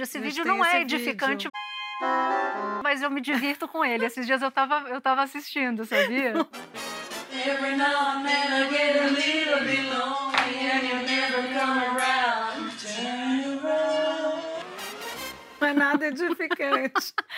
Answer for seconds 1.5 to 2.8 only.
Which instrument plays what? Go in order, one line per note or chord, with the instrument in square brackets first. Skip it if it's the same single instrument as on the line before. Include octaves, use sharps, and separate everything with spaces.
[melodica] G#5 C6
C4 E4 F#4
C#4 G4 A5
G#3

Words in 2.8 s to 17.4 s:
mas eu me divirto com ele. Esses dias eu tava, eu tava assistindo, sabia? Não é nada edificante.